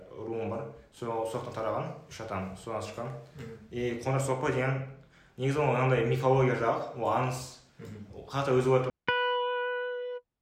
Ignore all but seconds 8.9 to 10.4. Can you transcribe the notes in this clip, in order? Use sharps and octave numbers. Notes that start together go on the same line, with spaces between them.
B4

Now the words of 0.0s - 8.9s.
руым бар сол жақтан тараған үш атаның содан шыққан и қоңыр сопы деген негізі ол андай мифология жағы ол аңыз қазақтар өзі ойлап